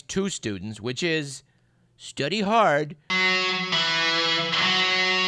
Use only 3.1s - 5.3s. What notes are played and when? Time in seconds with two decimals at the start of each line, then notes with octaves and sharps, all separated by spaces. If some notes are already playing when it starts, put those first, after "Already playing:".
Already playing: F#3
3.73 E3
4.62 F#3